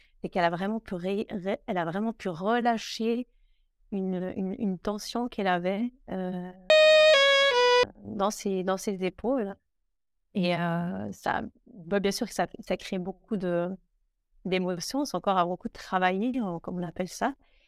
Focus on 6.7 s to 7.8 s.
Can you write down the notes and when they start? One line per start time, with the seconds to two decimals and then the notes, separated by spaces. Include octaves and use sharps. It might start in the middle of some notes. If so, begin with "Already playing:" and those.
Already playing: D#5
7.14 C#5
7.53 B4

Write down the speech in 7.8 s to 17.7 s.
dans, ses, dans ses épaules. Et euh, ça, bah, bien sûr que ça, ça crée beaucoup de d'émotions, c'est encore à beaucoup de travailler, comme on appelle ça.